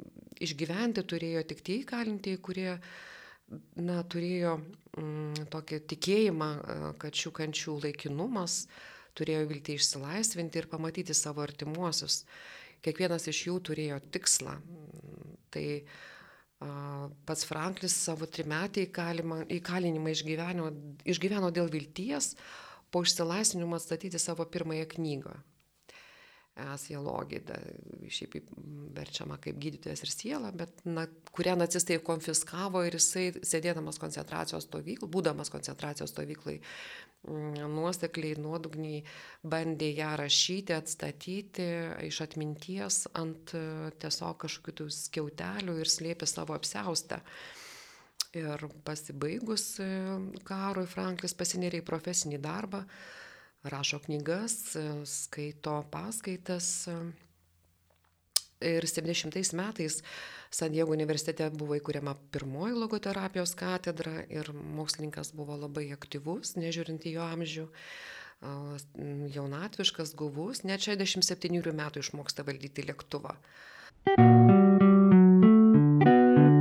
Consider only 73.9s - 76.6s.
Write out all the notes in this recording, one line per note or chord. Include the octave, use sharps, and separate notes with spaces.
G4
A#2 F#4
G3
G3
F#3
A3
D3
G4
B3 F#4
D3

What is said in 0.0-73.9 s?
išgyventi turėjo tik tie įkalintieji, kurie na, turėjo mm, tokį tikėjimą, e, kad šių kančių laikinumas, turėjo vilti išsilaisvinti ir pamatyti savo artimuosius. Kiekvienas iš jų turėjo tikslą. Tai pats Franklis savo trimetį įkalinimą išgyveno, išgyveno dėl vilties, po išsilaisvinimo atstatyti savo pirmąją knygą. Sielogida, šiaip verčiama kaip gydytojas ir siela, bet na, kurią nacistai konfiskavo ir jisai, sėdėdamas koncentracijos stovyklai, būdamas koncentracijos stovyklai, mm, nuosekliai, nuodugniai bandė ją rašyti, atstatyti iš atminties ant tiesiog kažkokių skiautelių ir slėpė savo apseustą. Ir pasibaigus e, karui Franklis pasinėrė į profesinį darbą, rašo knygas, skaito paskaitas. Ir 70 metais San Diego universitete buvo įkūriama pirmoji logoterapijos katedra ir mokslininkas buvo labai aktyvus, nežiūrint į jo amžių, jaunatviškas, guvus, net 67 metų išmoksta valdyti lėktuvą.